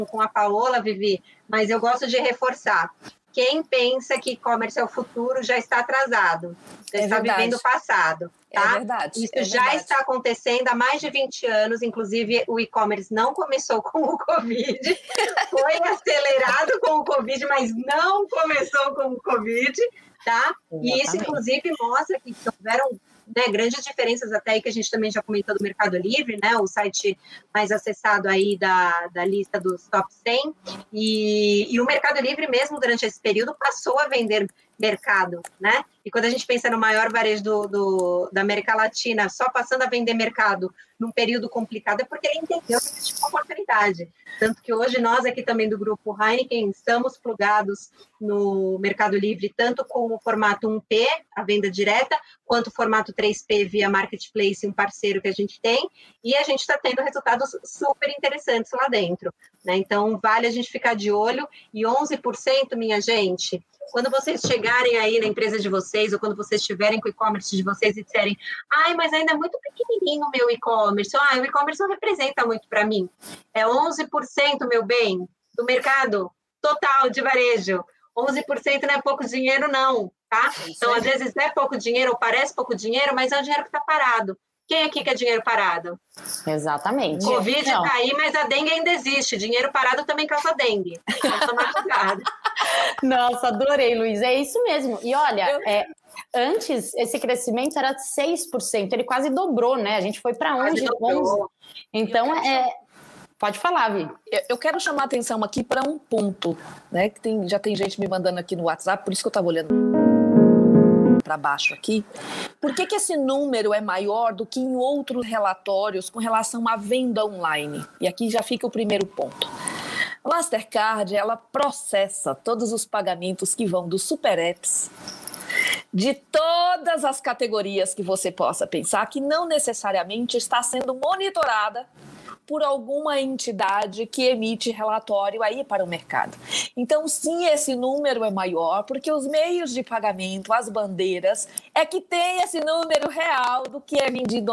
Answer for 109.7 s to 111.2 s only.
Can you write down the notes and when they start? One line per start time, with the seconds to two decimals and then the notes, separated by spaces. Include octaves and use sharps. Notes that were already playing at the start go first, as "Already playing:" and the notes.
Already playing: G#3 B3
109.94 D#4
109.97 A#3 C#4
110.32 A#3
110.36 F3 G#3
110.63 A#3
110.74 F3 G#3
111.05 B3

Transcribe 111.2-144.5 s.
para baixo aqui. Por que, que esse número é maior do que em outros relatórios com relação à venda online? E aqui já fica o primeiro ponto. A Mastercard, ela processa todos os pagamentos que vão dos super apps de todas as categorias que você possa pensar, que não necessariamente está sendo monitorada por alguma entidade que emite relatório aí para o mercado. Então, sim, esse número é maior, porque os meios de pagamento, as bandeiras, é que tem esse número real do que é vendido